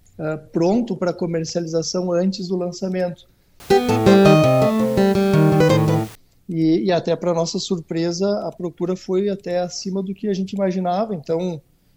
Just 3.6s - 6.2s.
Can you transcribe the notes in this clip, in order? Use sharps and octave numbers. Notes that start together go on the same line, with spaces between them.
B3 G4
A2 A4
G3 C5
D#3 D#5
C3
A3
C3
G3
G3
D#3
D#3
B4
A2 C5
A2 B4